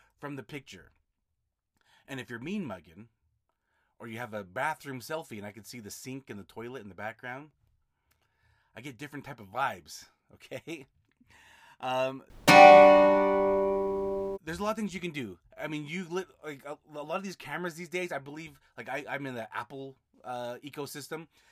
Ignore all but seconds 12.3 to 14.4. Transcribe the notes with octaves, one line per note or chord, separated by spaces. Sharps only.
G3 D4 F#4 A#5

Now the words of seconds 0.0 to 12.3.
from the picture. And if you're mean mugging, or you have a bathroom selfie and I can see the sink and the toilet in the background, I get different type of vibes. Okay. Um,